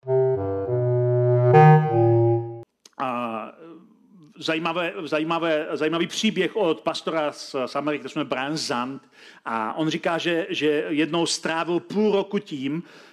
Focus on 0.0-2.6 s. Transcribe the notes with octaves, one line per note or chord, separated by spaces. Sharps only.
C3
G2
B2
D#3
A#2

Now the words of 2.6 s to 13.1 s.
a, zajímavé, zajímavé, zajímavý příběh od pastora z, z Ameriky, to jsme Brian Zand, a on říká, že, že jednou strávil půl roku tím,